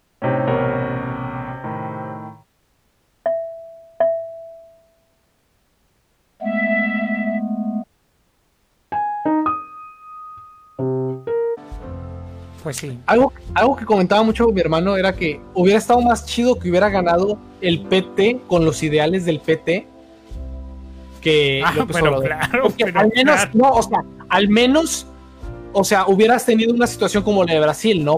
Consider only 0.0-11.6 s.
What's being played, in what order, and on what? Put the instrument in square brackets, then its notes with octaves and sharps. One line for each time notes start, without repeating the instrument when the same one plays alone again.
[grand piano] A2 D#4 G4 [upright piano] C3 C#4
[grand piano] A1 B2 A#4
A2 D#3
[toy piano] E5
E5
[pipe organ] G#3 A3 B3 [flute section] E5
[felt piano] G#5
D#4
D#6
C3
A#4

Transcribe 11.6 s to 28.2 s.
Pues sí. Algo, algo que comentaba mucho mi hermano era que hubiera estado más chido que hubiera ganado el PT con los ideales del PT que Ah, López pero Obrador. claro, Porque pero al menos, claro. no, o sea, al menos, o sea, hubieras tenido una situación como la de Brasil, ¿no?